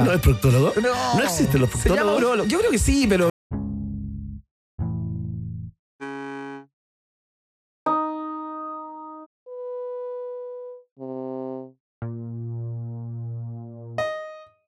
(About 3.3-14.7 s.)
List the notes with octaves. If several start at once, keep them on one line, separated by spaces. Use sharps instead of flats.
G1 C#2 G#3 C#4
F1 A2 E3
C#3
D#4
B4
C3
A#2
D#5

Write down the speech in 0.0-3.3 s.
¿No es proctólogo? No, existen los Se llama proctólogos. urólogo. Yo creo que sí, pero.